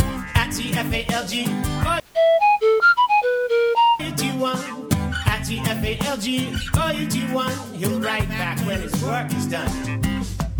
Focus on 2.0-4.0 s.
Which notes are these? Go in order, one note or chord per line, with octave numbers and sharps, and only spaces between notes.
E5
G#5
A4
F6
B5
G#5
B4
A#4
A#5